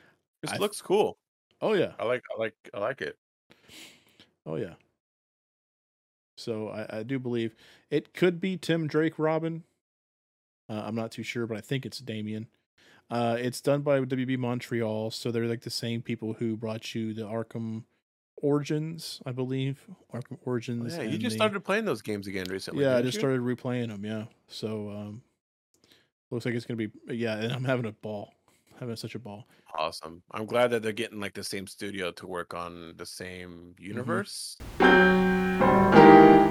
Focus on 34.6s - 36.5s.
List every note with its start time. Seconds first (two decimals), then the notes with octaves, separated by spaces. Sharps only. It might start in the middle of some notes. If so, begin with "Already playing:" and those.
34.80 F#3 C4 G6
35.60 D1 G3 C5
35.92 D#3 E3 G#3 A#3 G4 A#4